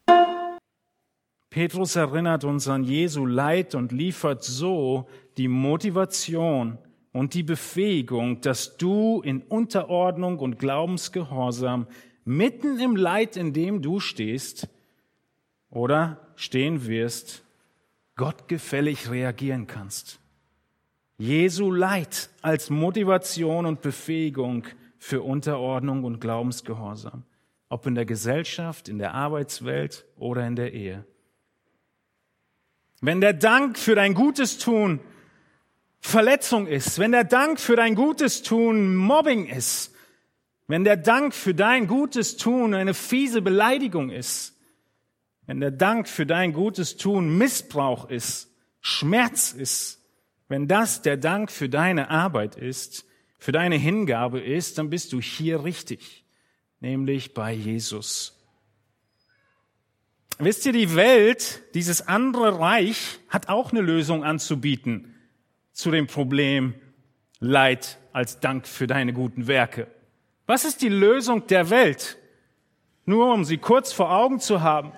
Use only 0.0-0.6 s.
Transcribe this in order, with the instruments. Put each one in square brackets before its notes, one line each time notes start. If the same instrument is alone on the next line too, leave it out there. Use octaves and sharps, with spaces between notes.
[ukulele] F4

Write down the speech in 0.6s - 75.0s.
Petrus erinnert uns an Jesu Leid und liefert so die Motivation und die Befähigung, dass du in Unterordnung und Glaubensgehorsam mitten im Leid, in dem du stehst oder stehen wirst, gottgefällig reagieren kannst. Jesu Leid als Motivation und Befähigung für Unterordnung und Glaubensgehorsam, ob in der Gesellschaft, in der Arbeitswelt oder in der Ehe. Wenn der Dank für dein Gutes tun Verletzung ist, wenn der Dank für dein Gutes tun Mobbing ist, wenn der Dank für dein Gutes tun eine fiese Beleidigung ist, wenn der Dank für dein Gutes tun Missbrauch ist, Schmerz ist, wenn das der Dank für deine Arbeit ist, für deine Hingabe ist, dann bist du hier richtig, nämlich bei Jesus. Wisst ihr, die Welt, dieses andere Reich, hat auch eine Lösung anzubieten zu dem Problem Leid als Dank für deine guten Werke. Was ist die Lösung der Welt? Nur um sie kurz vor Augen zu haben.